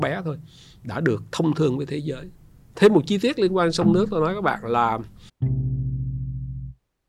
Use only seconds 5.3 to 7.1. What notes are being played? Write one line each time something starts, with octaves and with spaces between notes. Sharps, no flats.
A#1 C3